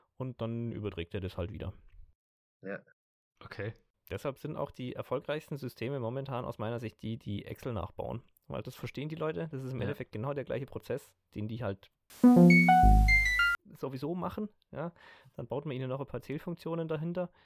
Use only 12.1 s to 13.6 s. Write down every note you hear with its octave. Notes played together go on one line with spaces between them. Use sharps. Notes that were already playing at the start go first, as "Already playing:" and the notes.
B3
F3
C#7
F#5
G#1
C7
B6
F6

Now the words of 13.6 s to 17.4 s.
sowieso machen. Ja, dann baut man ihnen noch ein paar Zählfunktionen dahinter.